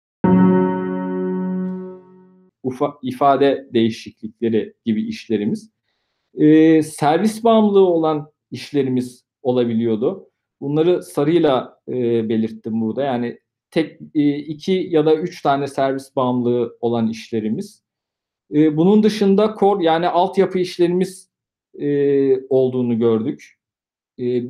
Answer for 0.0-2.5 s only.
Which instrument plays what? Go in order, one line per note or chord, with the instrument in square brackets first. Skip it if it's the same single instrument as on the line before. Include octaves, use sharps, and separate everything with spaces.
[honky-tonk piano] C#3 F#3